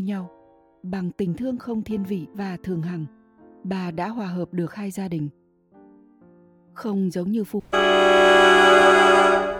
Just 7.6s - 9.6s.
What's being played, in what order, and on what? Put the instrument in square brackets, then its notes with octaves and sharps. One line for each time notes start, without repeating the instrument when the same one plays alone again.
[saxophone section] G3 D4 E4 F#4 G#4